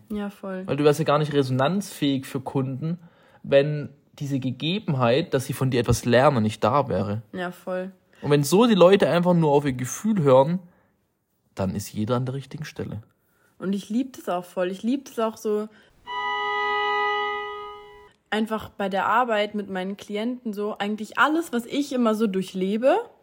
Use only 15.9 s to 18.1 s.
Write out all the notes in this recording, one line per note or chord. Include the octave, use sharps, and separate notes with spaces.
G#4 B5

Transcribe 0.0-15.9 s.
Ja, voll. Weil du wärst ja gar nicht resonanzfähig für Kunden, wenn diese Gegebenheit, dass sie von dir etwas lernen, nicht da wäre. Ja, voll. Und wenn so die Leute einfach nur auf ihr Gefühl hören, dann ist jeder an der richtigen Stelle. Und ich liebe das auch voll. Ich liebe das auch so